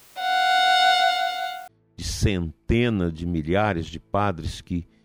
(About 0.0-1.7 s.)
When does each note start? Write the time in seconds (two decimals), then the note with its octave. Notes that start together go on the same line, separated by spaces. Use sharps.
0.21 F5 F#5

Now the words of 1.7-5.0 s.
de centenas de milhares de padres que